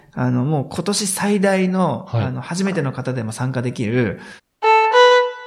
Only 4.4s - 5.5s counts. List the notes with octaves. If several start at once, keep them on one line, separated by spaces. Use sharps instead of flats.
A4
B4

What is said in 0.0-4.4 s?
あの、もう今年最大の、はいあの、初めての方でも参加できる、